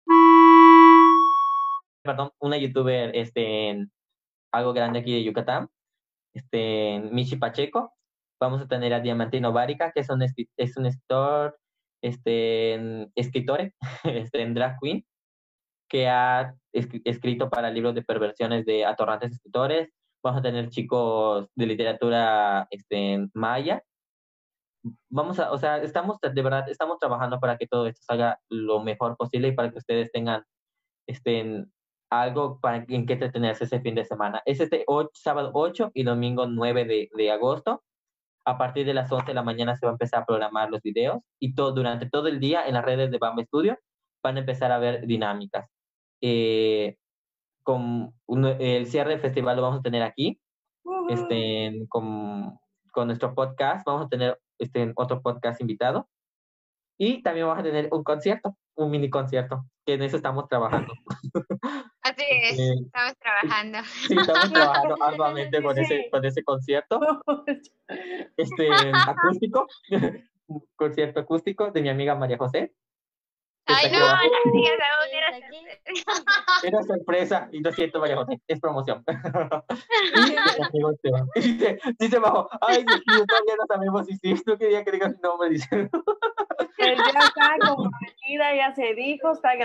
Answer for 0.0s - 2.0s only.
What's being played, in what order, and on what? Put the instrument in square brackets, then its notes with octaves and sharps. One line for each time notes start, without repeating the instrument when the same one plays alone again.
[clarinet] E4 [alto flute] C#6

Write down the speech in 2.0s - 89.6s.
perdón, una youtuber, este, en algo grande aquí de Yucatán, este, Michi Pacheco. Vamos a tener a Diamantino Bárica, que es un, es un escritor, este, en- escritor, este, en drag queen, que ha escri- escrito para libros de perversiones de atorrantes escritores. Vamos a tener chicos de literatura este, maya. Vamos a, o sea, estamos, de verdad, estamos trabajando para que todo esto salga lo mejor posible y para que ustedes tengan este, algo para, en que entretenerse ese fin de semana. Es este ocho- sábado 8 y domingo 9 de, de agosto. A partir de las 11 de la mañana se va a empezar a programar los videos y todo, durante todo el día en las redes de Bamba Studio van a empezar a ver dinámicas. Eh, con uno- el cierre del festival lo vamos a tener aquí, este, con, con nuestro podcast. Vamos a tener este, otro podcast invitado. Y también vamos a tener un concierto, un mini concierto, que en eso estamos trabajando. Así es, Eh, estamos trabajando. Sí, estamos trabajando arduamente con ese, Sí. con ese concierto, este, acústico, un concierto acústico de mi amiga María José. Ay, no, no digas era. Era sorpresa, y lo siento, María José, es promoción. y dice, dice bajo, ay, Dios mío, todavía no sabemos si sí, no quería que digas mi nombre, dice. Pues ya está comprometida, ya se dijo, está Mira,